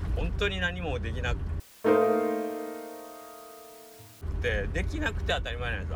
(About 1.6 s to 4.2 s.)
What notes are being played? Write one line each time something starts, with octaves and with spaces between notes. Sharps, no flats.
A3 A#3 D#4 A#4 C5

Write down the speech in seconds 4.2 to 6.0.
てできなくて当たり前なんです。